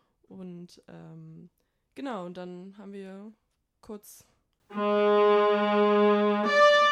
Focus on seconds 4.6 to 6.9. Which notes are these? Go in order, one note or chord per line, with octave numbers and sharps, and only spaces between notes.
G#3
D5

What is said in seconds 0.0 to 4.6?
Und ähm, genau, und dann haben wir kurz